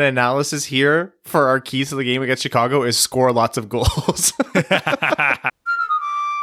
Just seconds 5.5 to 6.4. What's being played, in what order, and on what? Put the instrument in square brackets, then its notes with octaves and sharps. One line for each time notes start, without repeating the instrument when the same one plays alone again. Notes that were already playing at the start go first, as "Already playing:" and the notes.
[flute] F6
E6
D#6
D6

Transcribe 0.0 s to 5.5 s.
analysis here for our keys to the game against Chicago is score lots of goals.